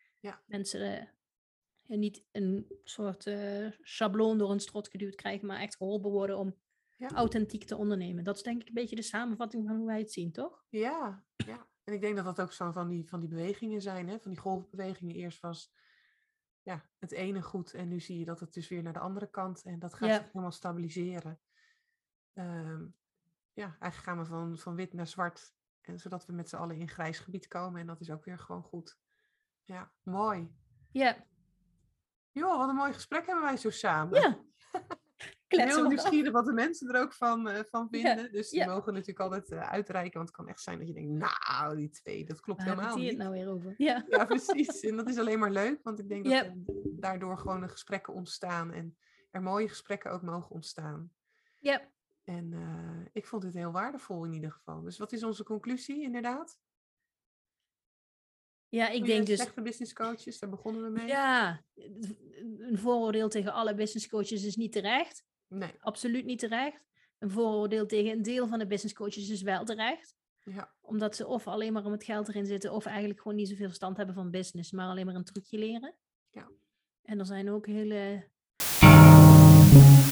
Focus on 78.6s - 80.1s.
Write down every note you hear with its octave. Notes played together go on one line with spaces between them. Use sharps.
C2 G2 D#3
C#3 C#4